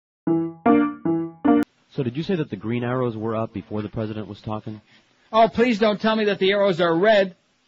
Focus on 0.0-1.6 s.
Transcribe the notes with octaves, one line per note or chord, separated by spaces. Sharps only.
E3
A#3 D4
E3
A#3 D4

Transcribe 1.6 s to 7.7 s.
So did you say that the green arrows were up before the president was talking? Oh, please don't tell me that the arrows are red.